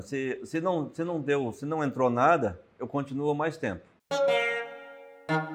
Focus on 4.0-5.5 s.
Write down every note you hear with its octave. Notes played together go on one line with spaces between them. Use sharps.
C#4
A#3
D#3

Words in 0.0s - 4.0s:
Se, se, não, se não deu, se não entrou nada, eu continuo mais tempo,